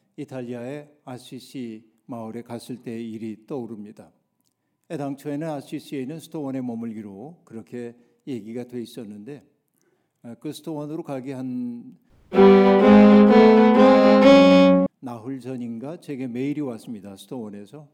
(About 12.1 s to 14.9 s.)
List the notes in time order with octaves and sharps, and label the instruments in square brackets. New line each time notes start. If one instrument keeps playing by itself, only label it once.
[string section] G3 [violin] B3
[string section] G#3 [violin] C4
[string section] A3 [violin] B3
[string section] G#3 [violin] C4
[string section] F#3 [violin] C#4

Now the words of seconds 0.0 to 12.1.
이탈리아의 아시시 마을에 갔을 때의 일이 떠오릅니다. 애당초에는 아시시에 있는 스토원에 머물기로 그렇게 얘기가 돼 있었는데 그 스토원으로 가기 한